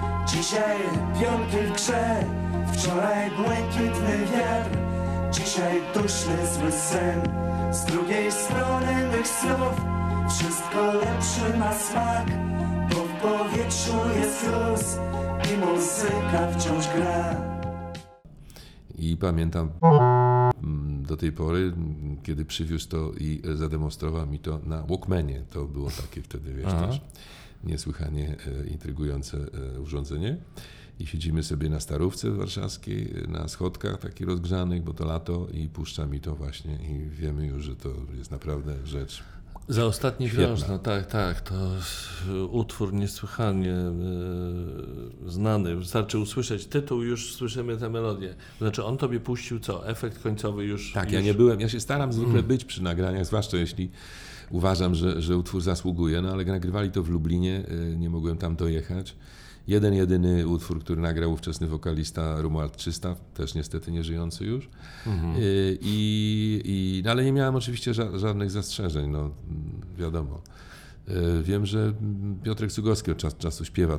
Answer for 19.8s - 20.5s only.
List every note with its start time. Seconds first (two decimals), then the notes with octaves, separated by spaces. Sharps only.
19.83 E3
19.91 D3
19.99 B2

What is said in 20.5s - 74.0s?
mm, do tej pory, mm, kiedy przywiózł to i zademonstrował mi to na Walkmanie. To było takie wtedy, wiesz, Aha. też niesłychanie e, intrygujące e, urządzenie. I siedzimy sobie na starówce warszawskiej, e, na schodkach takich rozgrzanych, bo to lato i puszcza mi to właśnie i wiemy już, że to jest naprawdę rzecz. Za ostatni Świetna. grosz, no tak, tak, to utwór niesłychanie e, znany. Wystarczy usłyszeć tytuł, już słyszymy tę melodię. Znaczy on tobie puścił co? Efekt końcowy już... Tak, już... ja nie byłem, ja się staram zwykle być przy nagraniach, zwłaszcza jeśli uważam, że, że utwór zasługuje, no ale nagrywali to w Lublinie, y, nie mogłem tam dojechać. Jeden, jedyny utwór, który nagrał ówczesny wokalista Romuald Czysta, też niestety nie żyjący już. Y, I, i, no ale nie miałem oczywiście ża- żadnych zastrzeżeń, no wiadomo. Y, Wiem, że Piotrek Cugowski od czas, czasu śpiewa